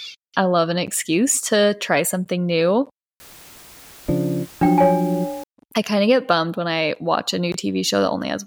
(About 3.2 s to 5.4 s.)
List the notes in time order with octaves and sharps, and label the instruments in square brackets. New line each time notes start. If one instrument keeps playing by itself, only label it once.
[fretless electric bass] C#3 F3 D4
[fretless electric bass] F3 F#3 [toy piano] D4 G5
[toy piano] C#5 G#5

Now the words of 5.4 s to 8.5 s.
I kind of get bummed when I watch a new TV show that only has